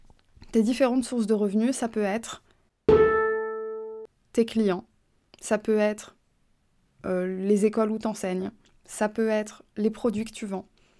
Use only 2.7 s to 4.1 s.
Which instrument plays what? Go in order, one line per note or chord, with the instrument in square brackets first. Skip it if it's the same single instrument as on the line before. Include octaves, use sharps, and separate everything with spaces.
[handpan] A4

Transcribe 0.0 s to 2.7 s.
Tes différentes sources de revenus, ça peut être